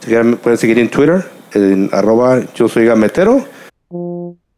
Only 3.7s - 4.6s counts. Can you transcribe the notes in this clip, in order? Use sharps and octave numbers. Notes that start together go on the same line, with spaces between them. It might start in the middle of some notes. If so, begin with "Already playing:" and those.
F3